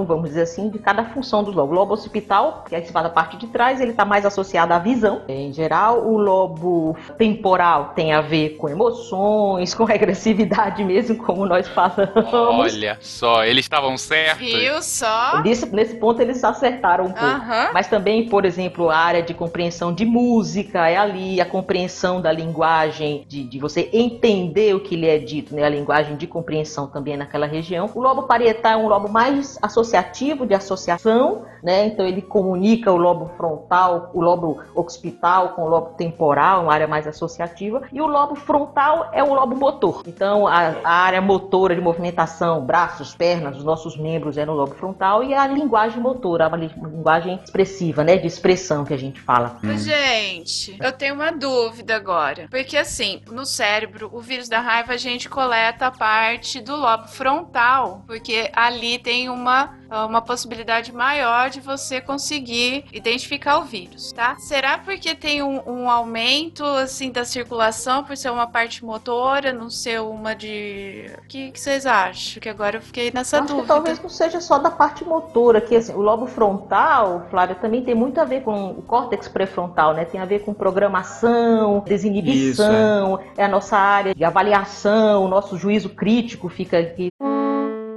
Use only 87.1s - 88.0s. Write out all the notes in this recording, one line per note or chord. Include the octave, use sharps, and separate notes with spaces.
A3 C#4